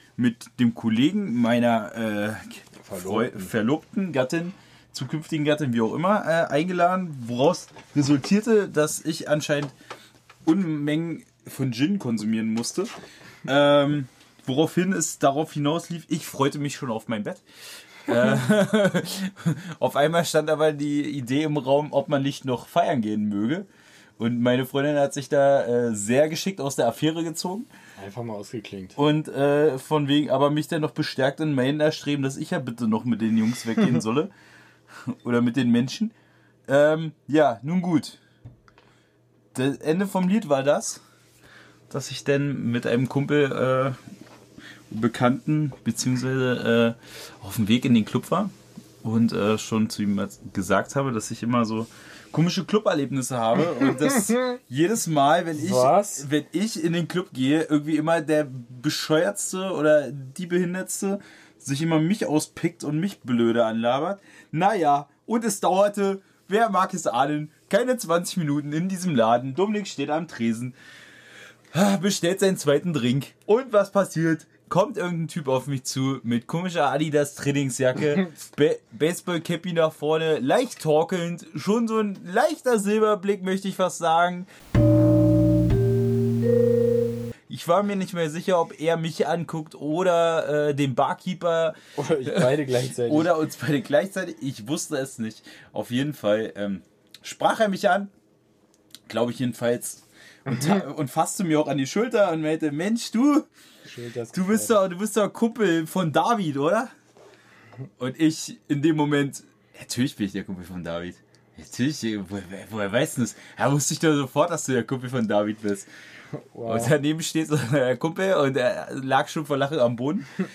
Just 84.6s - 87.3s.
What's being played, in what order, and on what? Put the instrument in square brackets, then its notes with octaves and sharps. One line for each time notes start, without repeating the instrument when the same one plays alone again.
[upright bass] A#1 [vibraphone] D#4 D5
[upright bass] A#2 [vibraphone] G4
[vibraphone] A#4 B4